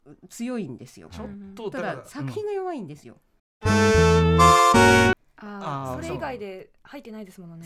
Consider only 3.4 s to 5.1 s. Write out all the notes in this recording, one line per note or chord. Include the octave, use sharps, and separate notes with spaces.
G2 G#3 A3 A4
E2 E3
F4 C5 D6
E1 G#2 A#3 C#4 F#4 A#4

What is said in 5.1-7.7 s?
あーあーそれ以外で入ってないですものね。